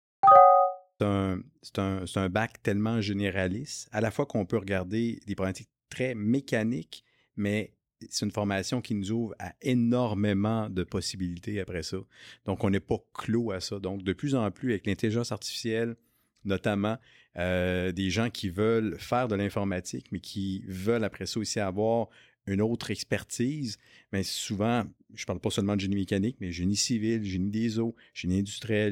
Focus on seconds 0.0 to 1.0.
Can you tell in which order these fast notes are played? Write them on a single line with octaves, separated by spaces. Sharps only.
G5 D#6 C#5 F#5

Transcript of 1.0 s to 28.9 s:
un, un, un bac tellement généraliste, à la fois qu'on peut regarder des problématiques très mécaniques, mais c'est une formation qui nous ouvre à énormément de possibilités après ça. Donc, on n'est pas clos à ça. Donc, de plus en plus, avec l'intelligence artificielle, notamment euh, des gens qui veulent faire de l'informatique, mais qui veulent après ça aussi avoir une autre expertise, mais souvent, je parle pas seulement de génie mécanique, mais génie civil, génie des eaux, génie industriel,